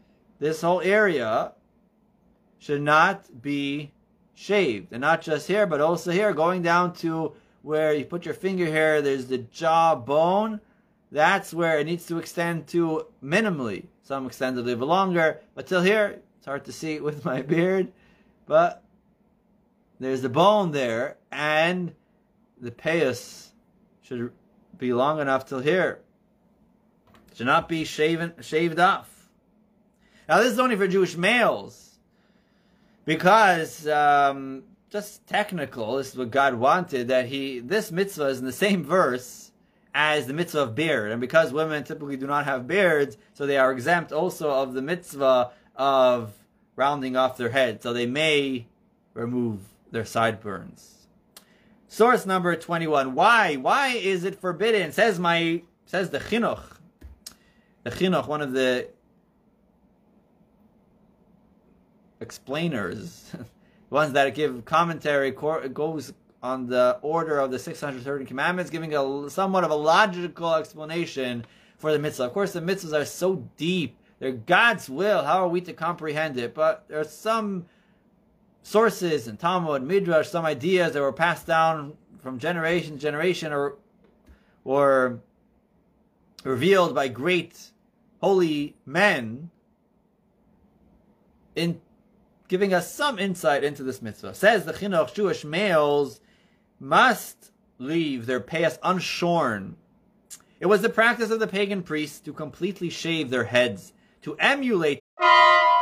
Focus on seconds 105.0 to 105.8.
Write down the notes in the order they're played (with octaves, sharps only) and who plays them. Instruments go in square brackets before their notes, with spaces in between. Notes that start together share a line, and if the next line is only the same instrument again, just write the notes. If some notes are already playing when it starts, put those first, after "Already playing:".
[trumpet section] F4 D#5 B5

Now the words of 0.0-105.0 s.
this whole area should not be shaved. And not just here, but also here, going down to where you put your finger here, there's the jaw bone. That's where it needs to extend to minimally. Some extend a longer, but till here, it's hard to see with my beard. But there's the bone there, and the payas should be long enough till here. Should not be shaven, shaved off. Now this is only for Jewish males, because um, just technical. This is what God wanted that He. This mitzvah is in the same verse as the mitzvah of beard. And because women typically do not have beards, so they are exempt also of the mitzvah of rounding off their head. So they may remove their sideburns. Source number 21. Why? Why is it forbidden? Says my, says the chinuch. The chinuch, one of the explainers, ones that give commentary, goes on the order of the 630 commandments, giving a somewhat of a logical explanation for the mitzvah. Of course, the mitzvahs are so deep. They're God's will. How are we to comprehend it? But there are some sources in Talmud, Midrash, some ideas that were passed down from generation to generation or, or revealed by great holy men in giving us some insight into this mitzvah. Says the Chinuch, Jewish males must leave their payas unshorn. It was the practice of the pagan priests to completely shave their heads, to emulate